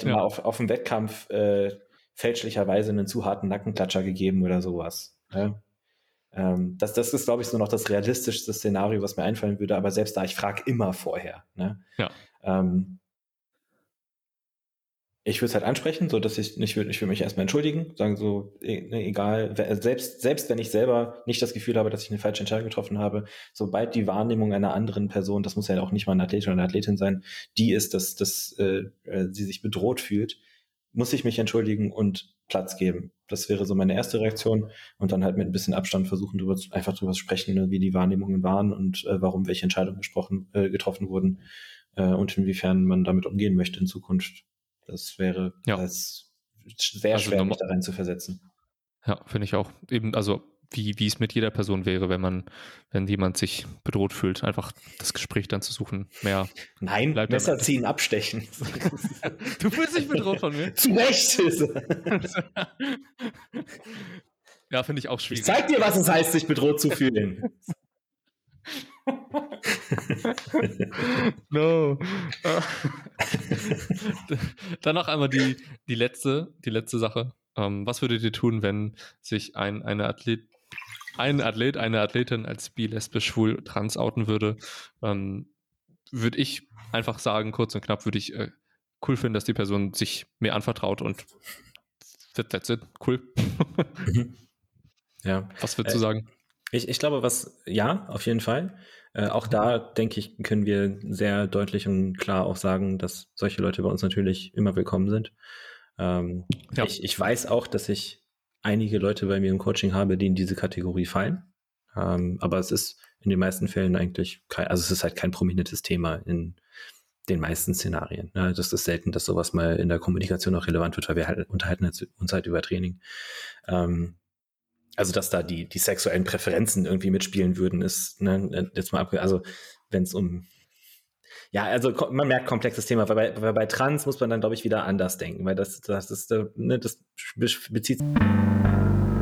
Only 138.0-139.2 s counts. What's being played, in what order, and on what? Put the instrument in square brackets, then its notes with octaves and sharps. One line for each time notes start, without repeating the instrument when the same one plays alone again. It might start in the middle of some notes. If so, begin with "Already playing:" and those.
Already playing: [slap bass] D3
A#3
G2 A3
G1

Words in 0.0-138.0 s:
ja. mal auf, auf dem Wettkampf äh, fälschlicherweise einen zu harten Nackenklatscher gegeben oder sowas. Ne? Ähm, das, das ist, glaube ich, so noch das realistischste Szenario, was mir einfallen würde. Aber selbst da, ich frage immer vorher. Ne? Ja. Ähm, ich würde es halt ansprechen, so dass ich ich würde ich würde mich erstmal entschuldigen, sagen so e, ne, egal selbst selbst wenn ich selber nicht das Gefühl habe, dass ich eine falsche Entscheidung getroffen habe, sobald die Wahrnehmung einer anderen Person, das muss ja auch nicht mal ein Athlet oder eine Athletin sein, die ist, dass dass äh, äh sie sich bedroht fühlt, muss ich mich entschuldigen und Platz geben. Das wäre so meine erste Reaktion und dann halt mit ein bisschen Abstand versuchen, drüber, einfach drüber zu sprechen, ne, wie die Wahrnehmungen waren und äh, warum welche Entscheidungen gesprochen, äh, getroffen wurden äh, und inwiefern man damit umgehen möchte in Zukunft. Das wäre ja. das sehr also schwer, mich da rein zu versetzen. Ja, finde ich auch. Eben, also wie, wie es mit jeder Person wäre, wenn man, wenn jemand sich bedroht fühlt, einfach das Gespräch dann zu suchen. Mehr. Nein, Messer ziehen, abstechen. du fühlst dich bedroht von mir? Zu Recht! ja, finde ich auch schwierig. Ich zeig dir, was es heißt, sich bedroht zu fühlen. no. Dann noch einmal die, die letzte, die letzte Sache. Ähm, was würdet ihr tun, wenn sich ein, eine Athlet, ein Athlet, eine Athletin als bi, lesbisch, schwul, trans outen würde? Ähm, würde ich einfach sagen, kurz und knapp, würde ich äh, cool finden, dass die Person sich mir anvertraut und that's it. Cool. Mhm. ja. Was würdest du äh, sagen? Ich, ich glaube, was, ja, auf jeden Fall. Äh, auch da, denke ich, können wir sehr deutlich und klar auch sagen, dass solche Leute bei uns natürlich immer willkommen sind. Ähm, ja. ich, ich weiß auch, dass ich einige Leute bei mir im Coaching habe, die in diese Kategorie fallen. Ähm, aber es ist in den meisten Fällen eigentlich kein, also es ist halt kein prominentes Thema in den meisten Szenarien. Ne? Das ist selten, dass sowas mal in der Kommunikation auch relevant wird, weil wir halt unterhalten uns halt über Training. Ähm, also dass da die, die sexuellen Präferenzen irgendwie mitspielen würden, ist, ne, jetzt mal ab, also wenn es um ja, also man merkt komplexes Thema, weil bei, weil bei Trans muss man dann, glaube ich, wieder anders denken, weil das, das ist, ne, das bezieht